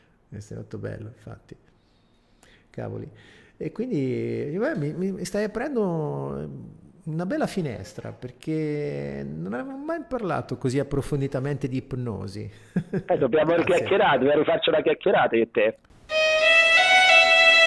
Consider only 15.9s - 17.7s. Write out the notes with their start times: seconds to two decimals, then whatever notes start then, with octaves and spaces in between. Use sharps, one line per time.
16.12 D#5
16.44 E5
16.77 F#5
17.09 E5